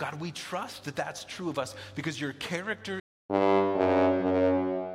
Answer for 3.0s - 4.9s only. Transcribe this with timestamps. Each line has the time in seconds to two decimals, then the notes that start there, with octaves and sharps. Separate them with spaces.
3.30 G2
3.76 F#2
4.20 F#2